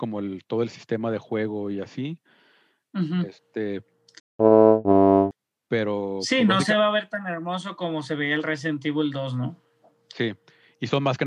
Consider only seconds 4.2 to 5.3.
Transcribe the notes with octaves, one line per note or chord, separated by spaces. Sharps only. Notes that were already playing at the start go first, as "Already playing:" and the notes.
A2
G2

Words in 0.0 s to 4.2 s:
como el, todo el sistema de juego y así. Este,